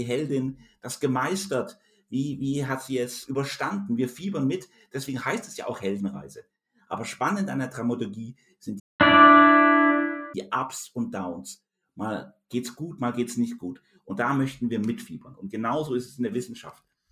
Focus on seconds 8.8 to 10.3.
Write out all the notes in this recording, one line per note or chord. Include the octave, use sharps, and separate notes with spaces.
D4 E4 D5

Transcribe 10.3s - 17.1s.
die Ups und Downs. Mal geht's gut, mal geht's nicht gut. Und da möchten wir mitfiebern. Und genauso ist es in der Wissenschaft.